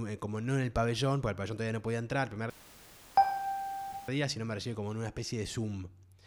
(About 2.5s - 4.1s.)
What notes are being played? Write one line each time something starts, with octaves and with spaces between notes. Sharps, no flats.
G5